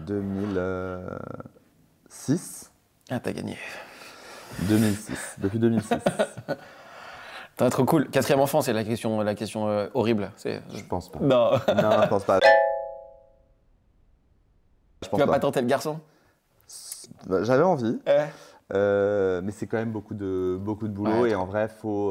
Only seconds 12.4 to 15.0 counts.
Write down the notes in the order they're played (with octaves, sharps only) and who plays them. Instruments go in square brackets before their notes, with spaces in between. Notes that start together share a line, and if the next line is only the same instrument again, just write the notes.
[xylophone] C5 C#5 E5 G#5 A6